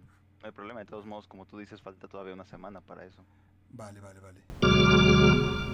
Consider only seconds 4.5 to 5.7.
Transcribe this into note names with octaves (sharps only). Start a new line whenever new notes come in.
D2 B2 F#3 G#3 D6 F6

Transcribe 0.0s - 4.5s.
hay problema, de todos modos, como tú dices, falta todavía una semana para eso. Vale, vale, vale.